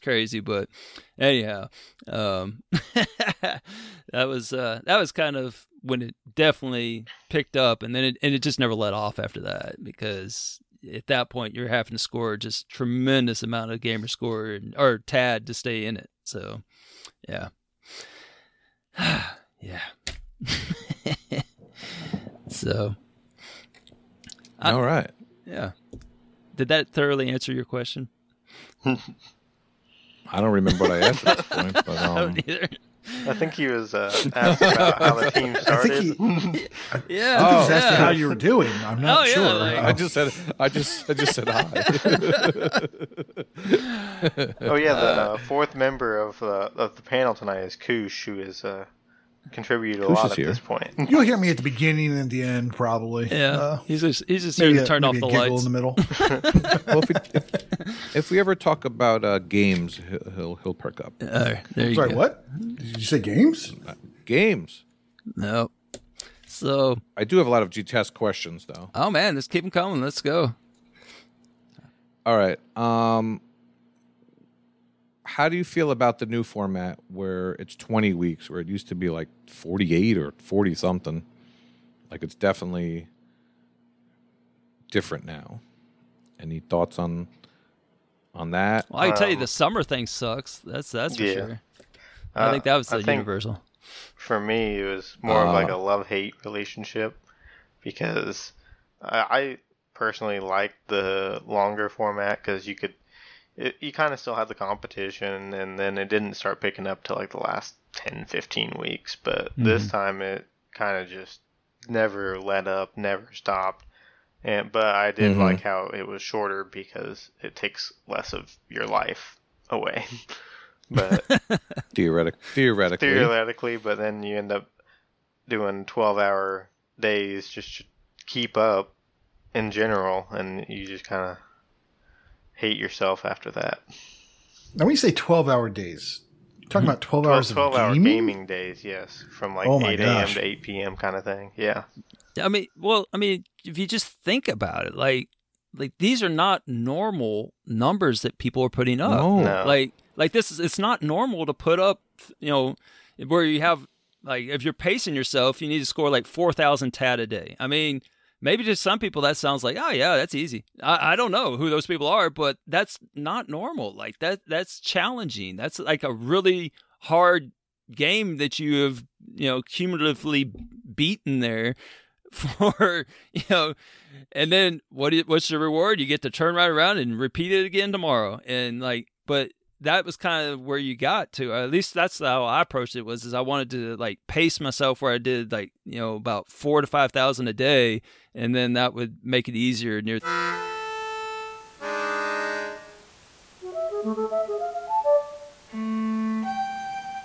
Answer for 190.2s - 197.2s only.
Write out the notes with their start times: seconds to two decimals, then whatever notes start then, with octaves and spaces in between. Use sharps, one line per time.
190.24 F3 B4 E6
190.51 A4
191.82 G#3 D4 D#4
193.62 F#4
193.73 E5
193.90 G#4
194.03 A3
194.15 A4
194.31 E5
194.47 G#4
194.59 F5
194.73 F5
194.88 A5
195.04 D5
195.70 A3
196.45 G5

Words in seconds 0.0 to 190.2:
crazy but anyhow um that was uh that was kind of when it definitely picked up and then it and it just never let off after that because at that point you're having to score just tremendous amount of gamer score or tad to stay in it so yeah. yeah. so, I- All right. yeah. Did that thoroughly answer your question? I don't remember what I asked at this point, but I um, don't either. I think he was uh, asked about how the team I started. think he, Yeah. I think he's Oh, asking yeah. how you were doing. I'm not Oh, yeah, sure. like- I just said I just I just said hi. oh yeah, the uh, fourth member of uh, of the panel tonight is Koosh, who is has uh, contributed a Koosh lot is at here. this point. You'll hear me at the beginning and the end, probably. Yeah. Uh, he's just he's just here to turn off the lights. in the middle. well, if we, if, if we ever talk about uh, games, he'll, he'll he'll perk up. Uh, there you Sorry, go. what? Did you say games? Games. No. So, I do have a lot of GTS questions though. oh man, let's keep them coming. Let's go. All right. Um, how do you feel about the new format where it's 20 weeks, where it used to be like 48 or 40 something? Like it's definitely different now. Any thoughts on on that? Well, I can tell you Um, the summer thing sucks. That's that's for Yeah. sure. I Uh, think that was I the universal. For me, it was more of like Uh. a love hate relationship because I, I personally liked the longer format because you could, it, you kind of still had the competition, and then it didn't start picking up till like the last 10, 15 weeks. But this time it kind of just never let up, never stopped. And but I did Mhm. like how it was shorter because it takes less of your life away. but Theoretic, theoretically. theoretically, but then you end up doing 12 hour days just to keep up in general, and you just kind of hate yourself after that. Now, when you say 12 hour days, you're talking about 12 12, hours 12 of hour gaming? gaming days, yes, from like Oh my 8 a.m. to 8 p.m. kind of thing. Yeah. I mean, well, I mean, if you just think about it, like, like these are not normal numbers that people are putting up. No. No. Like, like this is it's not normal to put up, you know, where you have like if you're pacing yourself, you need to score like four thousand tat a day. I mean, maybe to some people that sounds like, oh yeah, that's easy. I, I don't know who those people are, but that's not normal. Like that, that's challenging. That's like a really hard game that you have, you know, cumulatively beaten there for you know and then what what's the reward you get to turn right around and repeat it again tomorrow and like but that was kind of where you got to. At least that's how i approached it was is i wanted to like pace myself where i did like you know about four to five thousand a day and then that would make it easier near